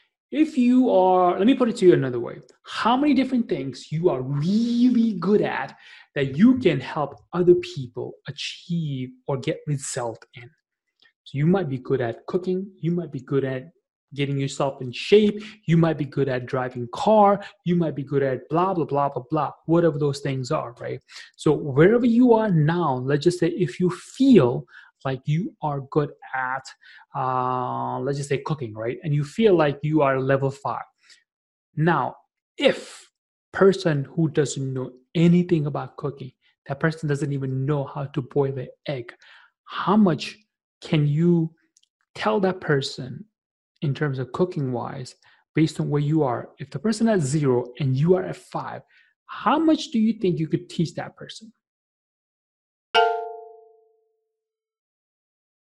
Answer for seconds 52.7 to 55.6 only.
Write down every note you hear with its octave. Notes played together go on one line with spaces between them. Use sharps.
A4 A#4 F5 G5 A5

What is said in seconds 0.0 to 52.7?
if you are, let me put it to you another way how many different things you are really good at that you can help other people achieve or get result in? So you might be good at cooking, you might be good at getting yourself in shape. You might be good at driving car. You might be good at blah, blah, blah, blah, blah, whatever those things are, right? So wherever you are now, let's just say if you feel like you are good at, uh, let's just say cooking, right? And you feel like you are level five. Now, if person who doesn't know anything about cooking, that person doesn't even know how to boil an egg, how much can you tell that person in terms of cooking wise based on where you are. If the person at zero and you are at five how much do you think you could teach that person?